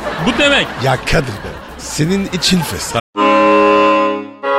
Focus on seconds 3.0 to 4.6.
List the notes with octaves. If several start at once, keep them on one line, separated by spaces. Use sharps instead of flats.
G#2 G#3 C#4
C#4 G#4 B4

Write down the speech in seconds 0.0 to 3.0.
Bu demek. Ya Kadir be. Senin için fesat.